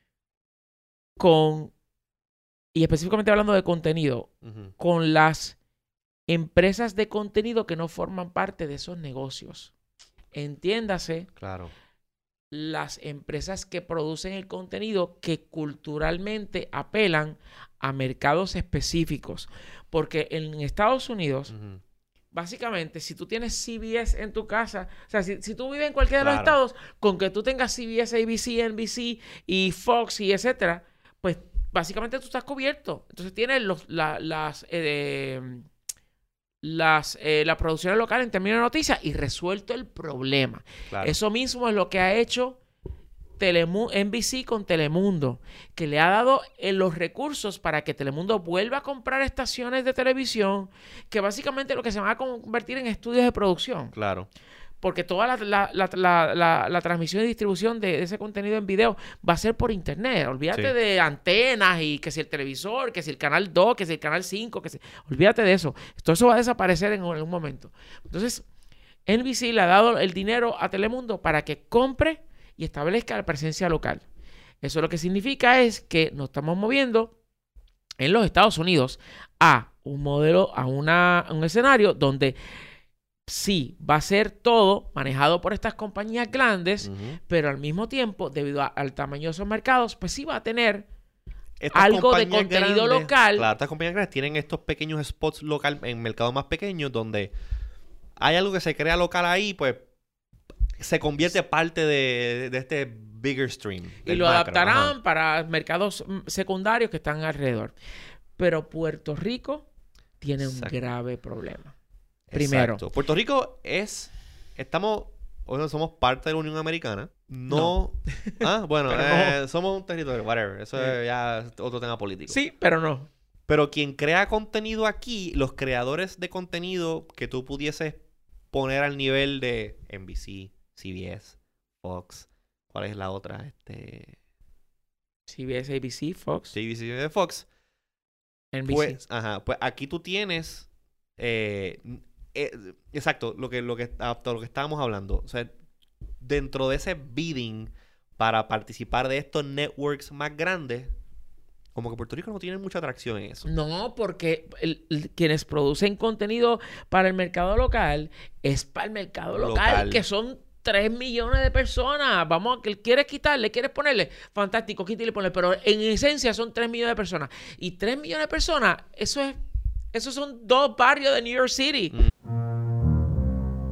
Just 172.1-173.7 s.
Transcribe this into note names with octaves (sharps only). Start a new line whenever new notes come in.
A#2
D#2
C2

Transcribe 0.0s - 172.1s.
con, y específicamente hablando de contenido, con las empresas de contenido que no forman parte de esos negocios? Entiéndase Claro. las empresas que producen el contenido que culturalmente apelan a mercados específicos. Porque en Estados Unidos, básicamente, si tú tienes CBS en tu casa, o sea, si, si tú vives en cualquiera de los estados, con que tú tengas CBS, ABC, NBC y Fox y etcétera, pues básicamente tú estás cubierto. Entonces tienes los, la- las, eh, las, eh, la producción local en términos de noticias y resuelto el problema. Claro. Eso mismo es lo que ha hecho Telemu- NBC con Telemundo, que le ha dado eh, los recursos para que Telemundo vuelva a comprar estaciones de televisión, que básicamente lo que se van a convertir en estudios de producción Claro. Porque toda la, la- la- la- transmisión y distribución de, de ese contenido en video va a ser por internet. Olvídate Sí. de antenas y que si el televisor, que si el canal 2, que si el canal 5, que si... Olvídate de eso. Todo eso va a desaparecer en algún momento. Entonces, NBC le ha dado el dinero a Telemundo para que compre y establezca la presencia local. Eso lo que significa es que nos estamos moviendo en los Estados Unidos a un modelo, a, una, a un escenario donde sí va a ser todo manejado por estas compañías grandes, pero al mismo tiempo, debido a- al tamaño de esos mercados, pues sí va a tener Estas Algo de contenido local. Claro, estas compañías grandes tienen estos pequeños spots local en mercados más pequeños donde hay algo que se crea local ahí, pues se convierte parte de, de este bigger stream. y lo macro, adaptarán ajá. para mercados mm, secundarios que están alrededor. Pero Puerto Rico tiene un grave problema. Primero. Exacto. Puerto Rico es. Estamos. O sea, somos parte de la Unión Americana. No. Ah, bueno, eh, somos un territorio, whatever. Eso es ya otro tema político. Sí, pero no. Pero quien crea contenido aquí, los creadores de contenido que tú pudieses poner al nivel de NBC, CBS, Fox, ¿cuál es la otra? Este, CBS, ABC, Fox, CBS Fox. NBC. Pues, ajá, pues aquí tú tienes, eh, eh, exacto, lo que, lo que, hasta lo que estábamos hablando. O sea, dentro de ese bidding para participar de estos networks más grandes, como que Puerto Rico no tiene mucha atracción en eso. No, porque el- el- quienes producen contenido para el mercado local es para el mercado local, Local. que son 3 millones de personas. Vamos, que quieres quitarle, quieres ponerle, fantástico, quítale y ponle. Pero en esencia son 3 millones de personas. Y 3 millones de personas, eso es, esos son dos barrios de New York City.